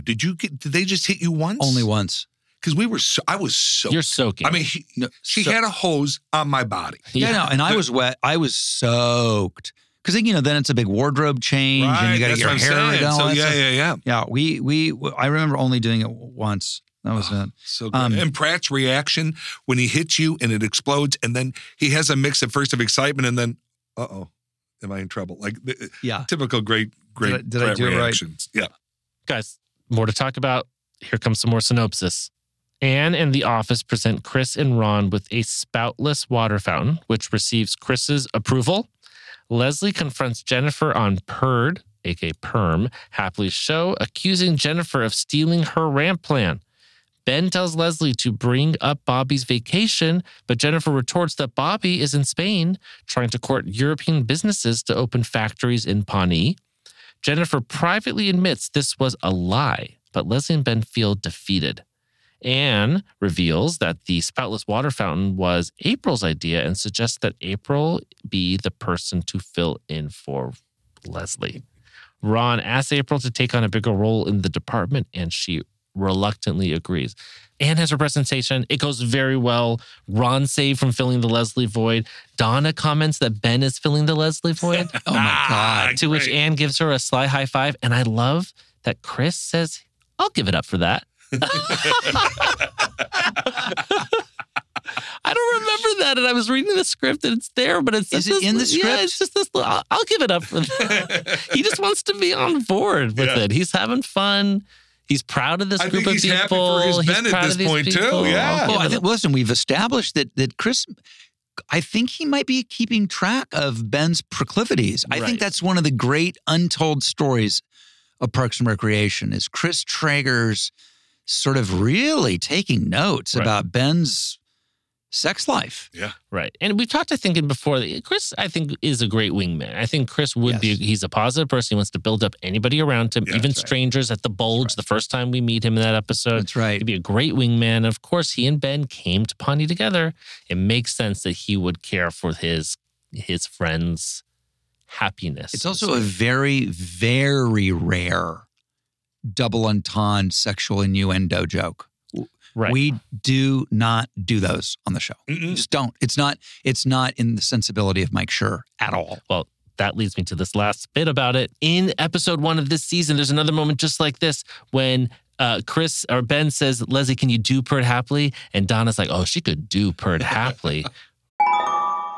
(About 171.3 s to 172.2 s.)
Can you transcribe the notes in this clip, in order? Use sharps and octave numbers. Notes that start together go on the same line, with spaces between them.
G#5
B5
D#6
E5
D6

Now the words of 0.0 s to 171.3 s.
Did you get? Did they just hit you once? Only once. Because we were. So, I was so. You're soaking. I mean, he, No, she so- had a hose on my body. Yeah, no, and I was wet. I was soaked because you know then it's a big wardrobe change and you got to get your hair I'm done. all So that yeah, stuff. yeah, yeah. yeah. We we I remember only doing it once. That was it. So good. Um, and Pratt's reaction when he hits you and it explodes, and then he has a mix at first of excitement and then, uh oh, am I in trouble? Like the, Yeah. typical great, great Did I- did I do it right? Yeah. Guys, more to talk about. Here comes some more synopsis. Anne and the office present Chris and Ron with a spoutless water fountain, which receives Chris's approval. Leslie confronts Jennifer on PERD, aka Perm, Hapley Show, accusing Jennifer of stealing her ramp plan. Ben tells Leslie to bring up Bobby's vacation, but Jennifer retorts that Bobby is in Spain trying to court European businesses to open factories in Pawnee. Jennifer privately admits this was a lie, but Leslie and Ben feel defeated. Anne reveals that the spoutless water fountain was April's idea and suggests that April be the person to fill in for Leslie. Ron asks April to take on a bigger role in the department, and she reluctantly agrees. Anne has her presentation. It goes very well. Ron saved from filling the Leslie void. Donna comments that Ben is filling the Leslie void. Oh my ah, god. to which. Anne gives her a sly high five. And I love that Chris says, I'll give it up for that. I don't remember that. And I was reading the script and it's there, but it's Is just it in the this- Yeah, script? it's just this. little- I'll, I'll give it up for that. he just wants to be on board with Yeah. it. He's having fun. He's proud of this I group think of he's happy people. for his He's Ben at this of these point, too. Yeah. I'll Oh, I think, listen, we've established that that Chris, I think he might be keeping track of Ben's proclivities. I Right. think that's one of the great untold stories of Parks and Recreation is Chris Traeger's sort of really taking notes Right. about Ben's sex life. Yeah. Right. And we've talked, I think, in before. Chris, I think, is a great wingman. I think Chris would be, he's a positive person. He wants to build up anybody around him, Yeah, even that's right. strangers at the Bulge the first time we meet him in that episode. That's right. He'd be a great wingman. Of course, he and Ben came to Pawnee together. It makes sense that he would care for his his friends' happiness. It's also a very, very rare double entendre sexual innuendo joke. right. We do not do those on the show. Mm-mm. Just don't. It's not. It's not in the sensibility of Mike Schur at all. Well, that leads me to this last bit about it. In episode one of this season, there's another moment just like this when uh, Chris or Ben says, Leslie, can you do Perd Hapley? And Donna's like, oh, she could do Pert Happily.